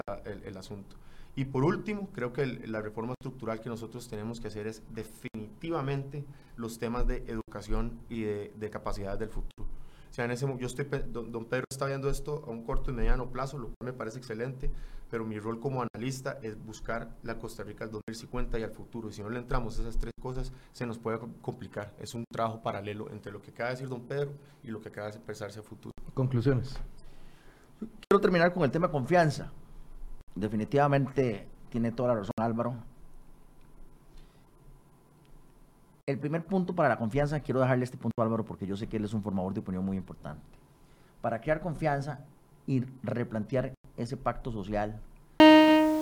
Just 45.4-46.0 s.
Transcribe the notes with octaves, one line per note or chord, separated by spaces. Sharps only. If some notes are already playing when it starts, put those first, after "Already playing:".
Already playing: D#4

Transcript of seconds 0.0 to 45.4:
el, asunto. Y por último, creo que la reforma estructural que nosotros tenemos que hacer es definitivamente los temas de educación y de, de capacidades del futuro. O sea, en ese yo estoy, don, Pedro está viendo esto a un corto y mediano plazo, lo cual me parece excelente, pero mi rol como analista es buscar la Costa Rica del 2050 y al futuro. Y si no le entramos esas tres cosas, se nos puede complicar. Es un trabajo paralelo entre lo que acaba de decir don Pedro y lo que acaba de expresarse a futuro. Conclusiones. Quiero terminar con el tema confianza. Definitivamente tiene toda la razón Álvaro. El primer punto para la confianza, quiero dejarle este punto a Álvaro porque yo sé que él es un formador de opinión muy importante. Para crear confianza y replantear ese pacto social,